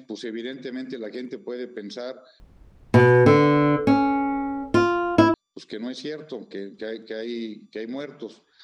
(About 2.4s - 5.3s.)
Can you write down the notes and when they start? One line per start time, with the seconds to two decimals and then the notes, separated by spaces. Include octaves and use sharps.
2.94 B2
3.26 D3
3.87 C#4
4.74 F4
5.18 E4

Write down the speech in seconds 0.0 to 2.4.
pues evidentemente la gente puede pensar